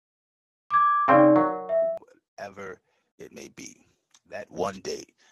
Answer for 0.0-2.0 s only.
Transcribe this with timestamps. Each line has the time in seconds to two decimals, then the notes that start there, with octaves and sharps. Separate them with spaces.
0.71 D6 G#6
1.08 C#3 C4 D#4 D5 G5
1.36 F#3 A#4
1.69 E5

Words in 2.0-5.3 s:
whatever it may be, that one day